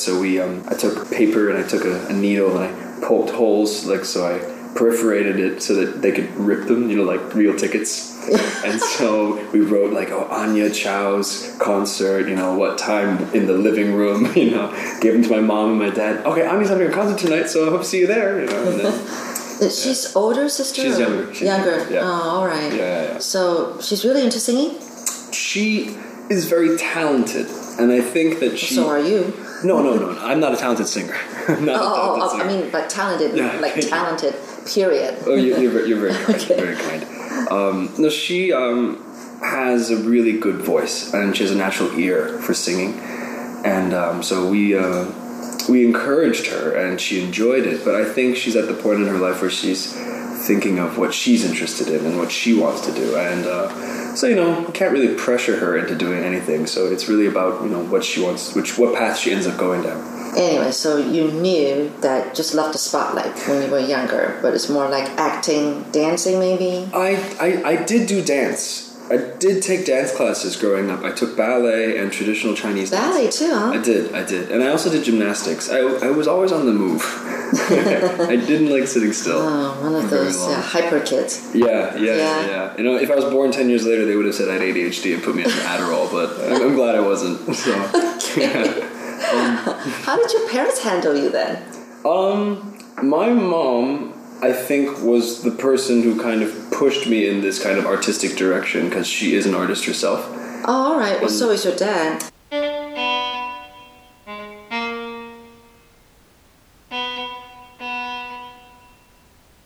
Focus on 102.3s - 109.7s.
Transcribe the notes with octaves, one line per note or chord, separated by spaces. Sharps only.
D4
B3
G#3
A#3
B3
B3